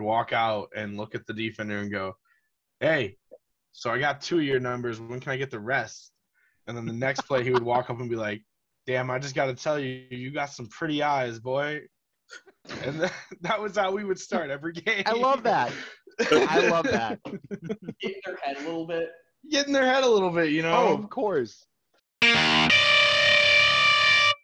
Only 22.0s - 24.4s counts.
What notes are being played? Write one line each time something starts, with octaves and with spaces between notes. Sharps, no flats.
A#3
D#2
D5 D#5